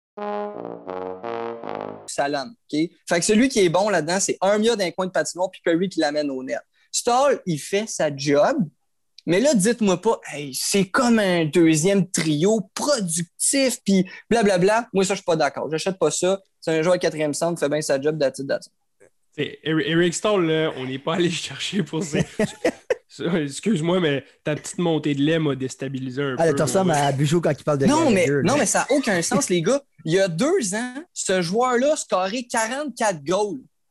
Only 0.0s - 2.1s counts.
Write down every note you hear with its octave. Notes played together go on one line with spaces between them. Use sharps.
G#3
A#1
F#2
A#2
G#1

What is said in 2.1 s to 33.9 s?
sur la lame. OK? Fait que celui qui est bon là-dedans, c'est Armia d'un coin de patinoire puis Perry qui l'amène au net. Stall, il fait sa job. Mais là, dites-moi pas, hey, c'est comme un deuxième trio productif, puis blablabla. Moi, ça, je suis pas d'accord. J'achète pas ça. C'est un joueur quatrième centre, fait bien sa job. T'sais, Eric Stahl, là, on n'est pas allé chercher pour ses. Excuse-moi, mais ta petite montée de lait m'a déstabilisé un Ah, peu. tu ressembles à Bugeaud quand il parle de Non, mais, non, mais ça n'a aucun sens, les gars. Il y a deux ans, ce joueur-là a scoré 44 goals.